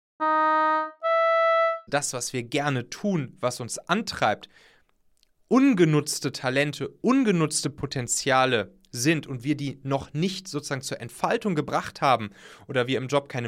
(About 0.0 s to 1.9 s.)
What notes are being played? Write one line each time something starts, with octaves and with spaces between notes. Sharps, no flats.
D#4
E5